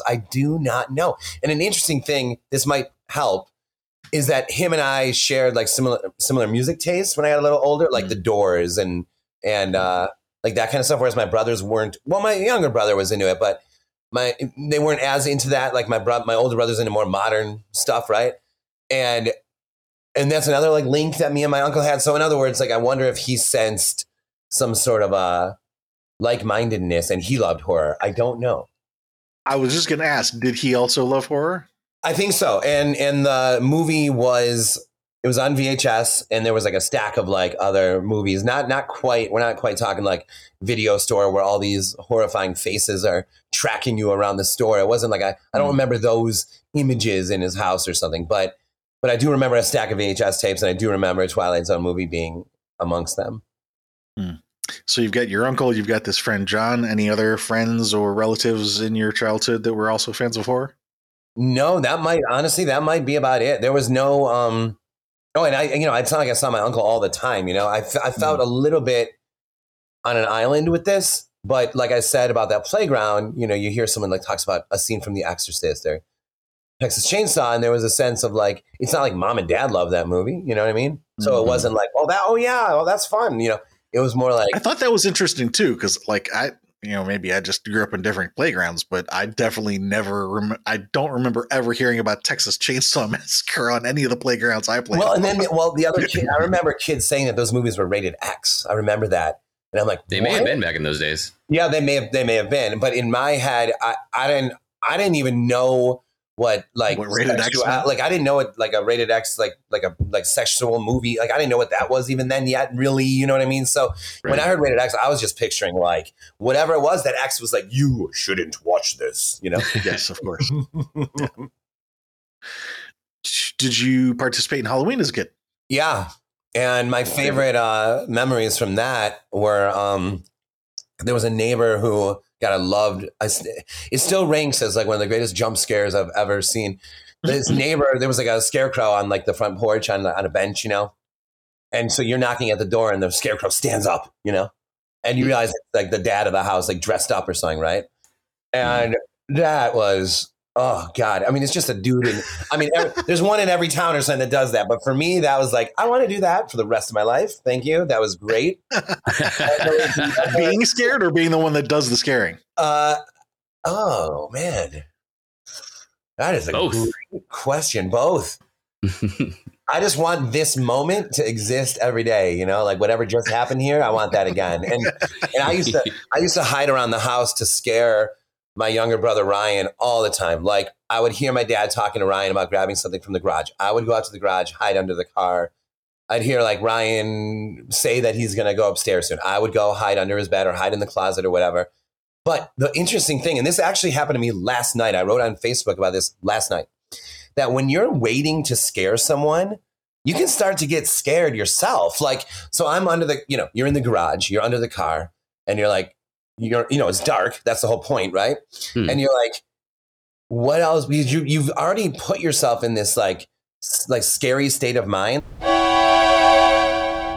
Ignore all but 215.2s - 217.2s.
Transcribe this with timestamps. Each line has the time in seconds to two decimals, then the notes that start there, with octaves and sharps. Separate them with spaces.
215.44 E4 C#5 F#5 G5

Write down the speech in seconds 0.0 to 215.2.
I do not know. And an interesting thing, this might help, is that him and I shared like similar similar music tastes when I got a little older, like the Doors and and uh, like that kind of stuff. Whereas my brothers weren't. Well, my younger brother was into it, but my they weren't as into that. Like my bro, my older brother's into more modern stuff, right? And and that's another like link that me and my uncle had. So in other words, like I wonder if he sensed some sort of a like mindedness and he loved horror. I don't know. I was just going to ask, did he also love horror? I think so. And and the movie was it was on VHS and there was like a stack of like other movies. Not not quite we're not quite talking like video store where all these horrifying faces are tracking you around the store. It wasn't like I I don't Mm. remember those images in his house or something, but but I do remember a stack of VHS tapes and I do remember Twilight Zone movie being amongst them. So you've got your uncle, you've got this friend John. Any other friends or relatives in your childhood that were also fans of horror? No, that might honestly that might be about it. There was no um oh and I you know, it's not like I saw my uncle all the time, you know. I, f- I felt a little bit on an island with this, but like I said about that playground, you know, you hear someone like talks about a scene from The Exorcist or Texas Chainsaw, and there was a sense of like it's not like mom and dad love that movie, you know what I mean? So Mhm. it wasn't like, oh that oh yeah, oh that's fun, you know. It was more like I thought that was interesting too, because like I, you know, maybe I just grew up in different playgrounds, but I definitely never. Rem- I don't remember ever hearing about Texas Chainsaw Massacre on any of the playgrounds I played. Well, and then well, the other kid, I remember kids saying that those movies were rated X. I remember that, and I'm like, They may have been back in those days. Yeah, they may have. They may have been, but in my head, I, I didn't. I didn't even know what like What rated sexual- meant? like I didn't know what like a rated X like like a like sexual movie like I didn't know what that was even then yet really you know what I mean so when I heard rated X I was just picturing like whatever it was that X was like you shouldn't watch this you know yes, of course. Did you participate in Halloween as a kid? Yeah. And my favorite uh, memories from that were um, there was a neighbor who got a loved. It still ranks as like one of the greatest jump scares I've ever seen. This neighbor, there was like a scarecrow on like the front porch on, on a bench, you know? And so you're knocking at the door and the scarecrow stands up, you know? And you mm. realize it's like the dad of the house, like dressed up or something, right? Mm. And that was, oh God. I mean, it's just a dude. In, I mean, every, there's one in every town or something that does that. But for me, that was like, I want to do that for the rest of my life. Thank you. That was great. being scared or being the one that does the scaring? Uh, oh, man. That is a Both. great question. Both. I just want this moment to exist every day, you know, like whatever just happened here, I want that again. And and I used to I used to hide around the house to scare my younger brother Ryan all the time. Like I would hear my dad talking to Ryan about grabbing something from the garage. I would go out to the garage, hide under the car. I'd hear like Ryan say that he's going to go upstairs soon. I would go hide under his bed or hide in the closet or whatever. But the interesting thing, and this actually happened to me last night. I wrote on Facebook about this last night. That when you're waiting to scare someone, you can start to get scared yourself. Like, so I'm under the, you know, you're in the garage, you're under the car, and you're like, you're, you know, it's dark. That's the whole point, right? Hmm. And you're like, what else? Because you, you've already put yourself in this like, like scary state of mind.